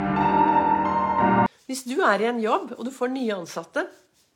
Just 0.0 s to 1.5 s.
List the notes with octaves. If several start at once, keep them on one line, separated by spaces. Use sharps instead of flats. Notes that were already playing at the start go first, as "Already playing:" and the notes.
Already playing: D#2 D3 G3 A5
A5
A#5
A5
A#5
A#5
C6
C2 A#2 G3 A#5